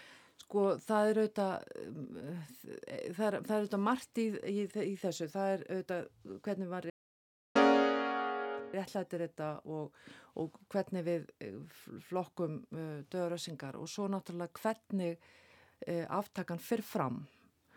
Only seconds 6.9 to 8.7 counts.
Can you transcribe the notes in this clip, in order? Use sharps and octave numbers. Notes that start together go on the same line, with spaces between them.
A#3 C#4 G#4 A#4 D5 F#5